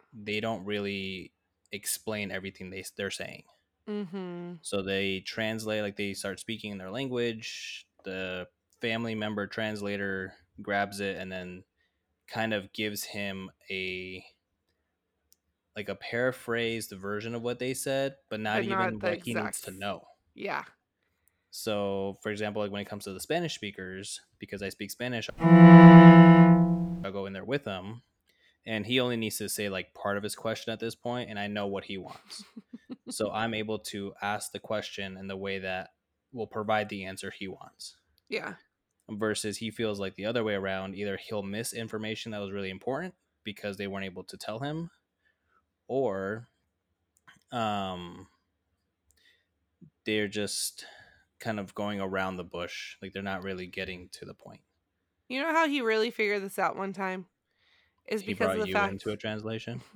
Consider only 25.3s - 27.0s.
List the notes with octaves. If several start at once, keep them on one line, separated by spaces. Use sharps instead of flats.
E3 F3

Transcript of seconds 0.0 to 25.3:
they don't really explain everything they they're saying. mm-hmm So they translate like they start speaking in their language. The family member translator grabs it and then kind of gives him a like a paraphrased version of what they said, but not But even what he needs to know. yeah So, for example, like when it comes to the Spanish speakers, because I speak Spanish,